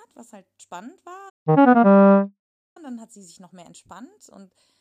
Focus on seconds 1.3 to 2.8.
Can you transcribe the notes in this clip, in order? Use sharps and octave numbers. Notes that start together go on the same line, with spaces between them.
D#3
C#4
B3
A#3
G3